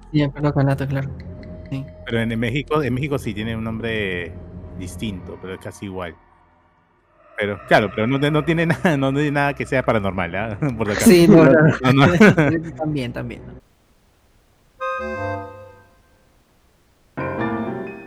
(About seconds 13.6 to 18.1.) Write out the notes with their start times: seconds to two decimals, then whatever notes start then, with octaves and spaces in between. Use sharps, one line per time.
14.81 C5 D#6
14.99 D2 C5
15.16 G2
17.17 F#1 G2 C5 D7
17.37 C2 A2 A#3 G#5 D6 A6
17.66 C3 F#3 G3
17.87 D#7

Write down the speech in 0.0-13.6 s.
Sí, el perro calato, claro. Sí. Pero en México, en México sí tiene un nombre distinto, pero es casi igual. Pero, claro, pero no, no tiene nada, no tiene nada que sea paranormal, ¿ah? Por lo Sí, no, no, No, también, también.